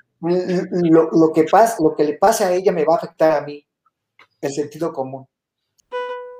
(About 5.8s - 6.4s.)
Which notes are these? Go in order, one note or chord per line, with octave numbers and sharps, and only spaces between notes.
B4